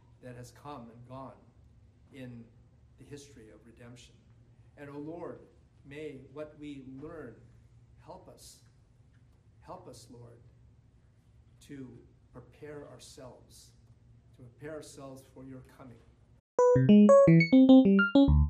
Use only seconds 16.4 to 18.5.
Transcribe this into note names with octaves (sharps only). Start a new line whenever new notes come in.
B4
C3
G#3
C#5
E3
C#7
C4
C4
G3
F6
C#4
D2